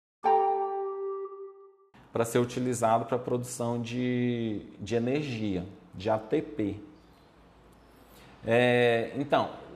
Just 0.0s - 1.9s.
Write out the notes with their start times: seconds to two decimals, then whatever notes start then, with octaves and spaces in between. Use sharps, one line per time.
0.24 G4 A4 G5 A#5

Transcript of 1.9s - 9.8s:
para ser utilizado para a produção de, de energia, de ATP. É, então,